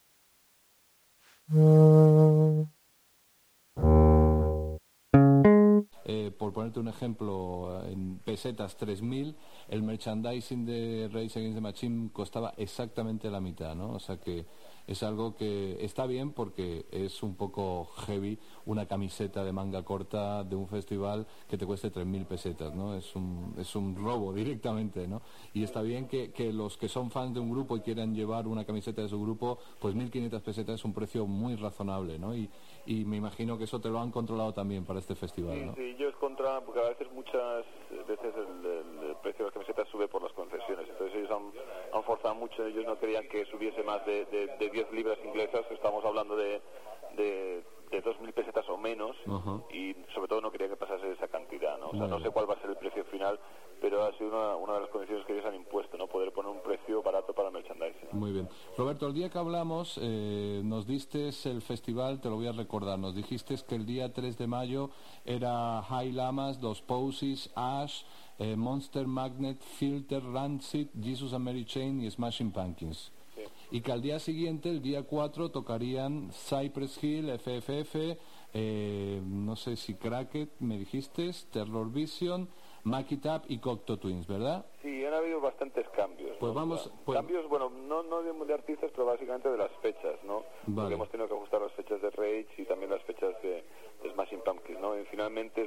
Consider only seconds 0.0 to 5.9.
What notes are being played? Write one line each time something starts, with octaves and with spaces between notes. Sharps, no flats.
D#3
D#2
C#3
G#3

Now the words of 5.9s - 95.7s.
eh, por ponerte un ejemplo, eh, en pesetas 3.000, el merchandising de Race Against the Machine costaba exactamente la mitad, ¿no? O sea que es algo que está bien porque es un poco heavy una camiseta de manga corta de un festival que te cueste 3.000 pesetas, ¿no? Es un, es un robo directamente, ¿no? Y está bien que los que son fans de un grupo y quieran llevar una camiseta de su grupo, pues 1.500 pesetas es un precio muy razonable, ¿no? Y, y me imagino que eso te lo han controlado también para este festival, Sí, ¿no? sí, ellos controlan, porque a veces muchas veces el precio de las camisetas sube por las concesiones, entonces ellos han, han forzado mucho, ellos no querían que subiese más de, de, de 10 libras inglesas, estamos hablando de, de, de 2.000 pesetas o menos, y sobre todo no querían que pasase esa cantidad, ¿no? O sea, no sé cuál va a ser el precio final, pero ha sido una, una de las condiciones que ellos han impuesto, ¿no? Poder poner un precio barato para merchandising. Muy bien. Roberto, el día que hablamos eh, nos diste el festival, te lo voy a recordar, nos dijiste que el día 3 de mayo era High Lamas, Los Posies, Ash, eh, Monster Magnet, Filter, Rancid, Jesus and Mary Chain y Smashing Pumpkins. Sí. Y que al día siguiente, el día 4, tocarían Cypress Hill, FFF, eh, no sé si Cracket, me dijiste, Terror Vision, Mackie Tap y Cocteau Twins, ¿verdad? Sí, han habido bastantes cambios. Pues ¿no? vamos, O sea, pues- Cambios, bueno, no, no de, de artistas, pero básicamente de las fechas, ¿no? Vale. Porque hemos tenido que ajustar las fechas de Rage y también las fechas de, de Smashing Pumpkins, ¿no? Y finalmente